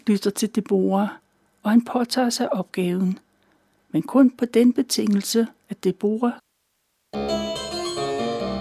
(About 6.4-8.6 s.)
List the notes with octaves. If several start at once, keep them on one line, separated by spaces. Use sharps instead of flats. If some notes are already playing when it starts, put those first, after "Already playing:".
C#2
E4
C5
F4
C#6
C#3
A#2
C2